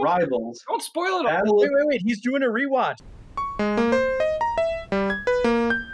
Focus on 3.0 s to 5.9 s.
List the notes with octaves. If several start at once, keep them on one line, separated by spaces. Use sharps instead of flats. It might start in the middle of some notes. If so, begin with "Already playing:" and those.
C#6
G#3
A#3
C5
D#5
A#5
E5
G3
G#6
B4
A#3
G6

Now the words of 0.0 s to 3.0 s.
Rivals, Don't spoil it all. Wait, wait, wait. He's doing a rewatch.